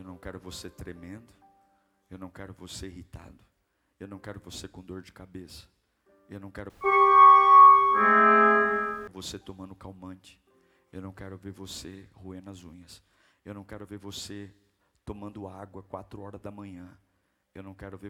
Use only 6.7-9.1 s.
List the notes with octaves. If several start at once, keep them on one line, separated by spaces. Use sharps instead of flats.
G4 C#6
G#3 A3 C4 G#4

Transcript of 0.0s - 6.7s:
não quero você tremendo. Eu não quero você irritado. Eu não quero você com dor de cabeça. Eu não quero